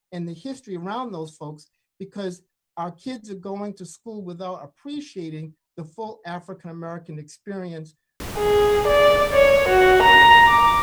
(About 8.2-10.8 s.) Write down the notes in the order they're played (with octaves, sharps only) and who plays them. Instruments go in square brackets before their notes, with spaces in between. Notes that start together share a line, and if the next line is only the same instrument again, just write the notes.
[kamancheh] G#4
D5
C#5
F#4
A#5
D6